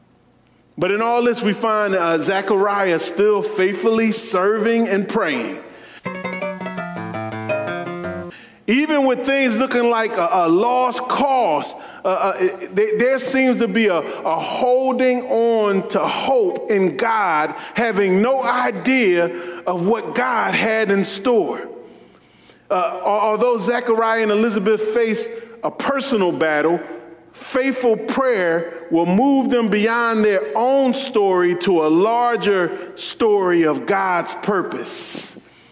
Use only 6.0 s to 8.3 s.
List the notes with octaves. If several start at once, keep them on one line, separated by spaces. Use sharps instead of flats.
F#3 C5
C#5
F#3 C5
C#5
F#3 D5
F#3
E5
F3 E5
A2
A2
A2
C#3 D#5
F3
F3
F#2